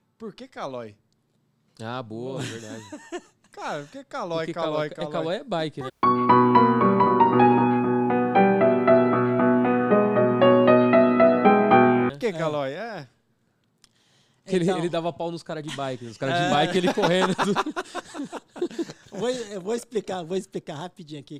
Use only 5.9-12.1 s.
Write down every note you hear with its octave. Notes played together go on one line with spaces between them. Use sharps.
B2 C#6
B2 B5
A#3 B5
G3 C#6
B5
B2
A#5
B2
G#5
B2
B2
B3
G3 G5
B2 E5
B2 E5
B2
B2
B3
G#3 D#5
B2 D#5
B2 C#5
B2 D#5
B2 E5
B3 E5
G#3 G5
B2 G5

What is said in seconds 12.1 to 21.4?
Por que Calói? É. Ele, Então- ele dava pau nos caras de bike. Os caras É. de bike, ele correndo. Vou, eu vou explicar, vou explicar rapidinho aqui.